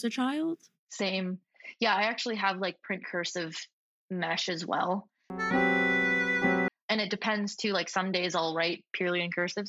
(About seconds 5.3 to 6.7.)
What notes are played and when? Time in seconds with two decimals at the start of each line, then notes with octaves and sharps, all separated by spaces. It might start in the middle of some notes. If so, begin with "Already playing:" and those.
Already playing: F#3 C4 G4
5.39 A4
5.51 F#3 C4 G4 B4
6.42 F#3 C4 G4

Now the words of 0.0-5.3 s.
a child. Same. Yeah, I actually have like print cursive mesh as well.